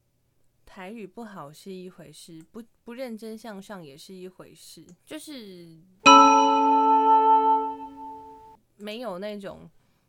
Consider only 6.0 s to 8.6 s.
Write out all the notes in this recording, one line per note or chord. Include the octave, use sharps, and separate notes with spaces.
C#4 A4 B5 E6 D#7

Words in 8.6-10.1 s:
没有那种。